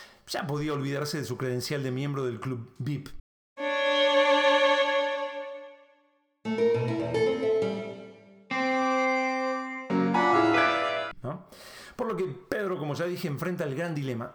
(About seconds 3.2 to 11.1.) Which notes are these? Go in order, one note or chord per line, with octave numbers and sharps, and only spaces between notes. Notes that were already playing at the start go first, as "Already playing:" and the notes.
D4 C#5
A3
A#4
B2
E4
E2
A4
C4
E5
G3
C4 C5 D6
C#3 F#3 A#3
D4 F4 F#5 G#5 A#5 B5
A2 E4 G#4 E5 F5
B4 D5 D6 F#6 G#6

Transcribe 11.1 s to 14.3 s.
¿no? Por lo que Pedro, como ya dije, enfrenta el gran dilema.